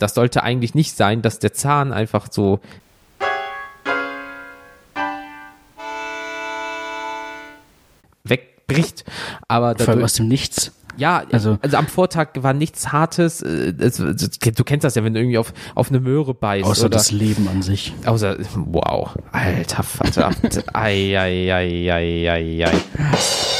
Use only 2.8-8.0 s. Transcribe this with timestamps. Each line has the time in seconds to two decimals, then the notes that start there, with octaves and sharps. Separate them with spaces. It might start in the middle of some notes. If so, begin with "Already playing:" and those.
3.21 G4 G#4 C#5 E5 F#5
3.86 C#4 G#4 B4 C5 F5
4.96 D4 G5 A5 B5
5.79 D4 E4 A4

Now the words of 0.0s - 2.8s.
Das sollte eigentlich nicht sein, dass der Zahn einfach so